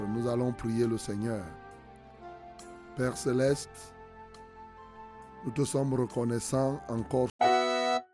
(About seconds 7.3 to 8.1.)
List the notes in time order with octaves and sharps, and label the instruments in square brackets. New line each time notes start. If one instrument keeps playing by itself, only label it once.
[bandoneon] B3 E5 E6 [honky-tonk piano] F#4 F#5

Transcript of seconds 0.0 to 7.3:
nous allons prier le Seigneur. Père céleste, nous te sommes reconnaissants encore